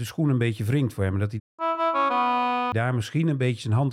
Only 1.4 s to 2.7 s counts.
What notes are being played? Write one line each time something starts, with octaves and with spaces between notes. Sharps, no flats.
E4
E4
C#4
B3